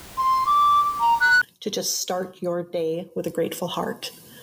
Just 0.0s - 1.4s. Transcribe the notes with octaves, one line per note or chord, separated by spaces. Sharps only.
C6
D6
A#5
F#6